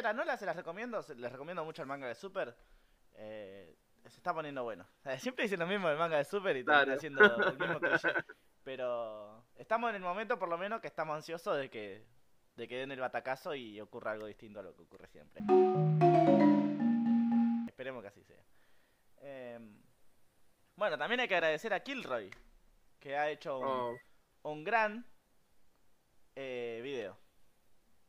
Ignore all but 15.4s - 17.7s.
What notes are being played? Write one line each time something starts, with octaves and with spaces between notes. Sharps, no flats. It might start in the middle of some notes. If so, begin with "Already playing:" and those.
Already playing: G#3
C#4 F#4 F#5
D#3
C#4 F4 F5
E4 E5
G#3 C#4 C#5
D4 D5
C#4
A#3
A#3
A#3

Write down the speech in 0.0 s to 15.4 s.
no las se las recomiendo, les recomiendo mucho el manga de Super. Eh, se está poniendo bueno. Siempre dicen lo mismo del manga de Super y están haciendo el mismo cliché. Pero estamos en el momento, por lo menos, que estamos ansiosos de que, de que den el batacazo y ocurra algo distinto a lo que ocurre siempre.